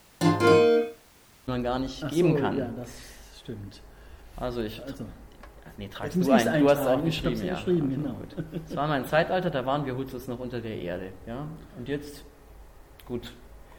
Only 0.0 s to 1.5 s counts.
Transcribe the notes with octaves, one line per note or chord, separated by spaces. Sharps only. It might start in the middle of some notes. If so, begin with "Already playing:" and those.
G#2 D4 F4
A#3 F4
D#4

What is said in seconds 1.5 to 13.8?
man gar nicht Ach geben so, kann. Ja, das stimmt. Also ich. Also, Nee, tragst du ein. Du hast es auch geschrieben, ja. geschrieben, Also genau. gut. Es war mein Zeitalter, da waren wir Hutus noch unter der Erde. Ja? Und jetzt, gut,